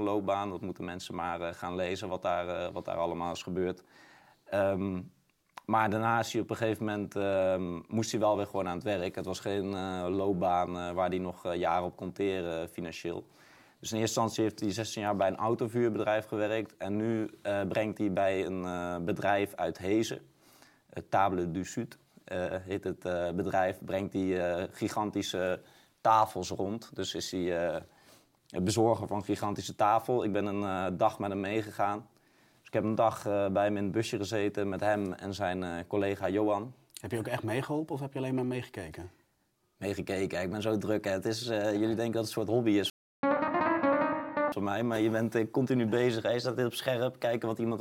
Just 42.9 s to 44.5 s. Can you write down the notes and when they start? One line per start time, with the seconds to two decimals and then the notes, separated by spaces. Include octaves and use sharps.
43.23 C#4
43.31 D4
43.42 D#4
43.54 F4
43.61 D#4
43.66 E4
43.83 C#4
43.93 D4
44.01 D#4
44.37 D4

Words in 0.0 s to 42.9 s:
loopbaan. Dat moeten mensen maar gaan lezen wat daar, wat daar allemaal is gebeurd. Um, maar daarna hij op een gegeven moment, uh, moest hij wel weer gewoon aan het werk. Het was geen uh, loopbaan uh, waar hij nog uh, jaren op kon teren financieel. Dus in eerste instantie heeft hij 16 jaar bij een autovuurbedrijf gewerkt. En nu brengt hij bij een bedrijf uit Hezen. eh, Table du Sud eh, heet het eh, bedrijf. Brengt eh, gigantische tafels rond. Dus is hij eh, bezorger van gigantische tafel. Ik ben een eh, dag met hem meegegaan. Ik heb een dag eh, bij hem in het busje gezeten met hem en zijn eh, collega Johan. Heb je ook echt meegeholpen of heb je alleen maar meegekeken? Meegekeken, ik ben zo druk. Hè. Het is, eh, jullie denken dat het een soort hobby is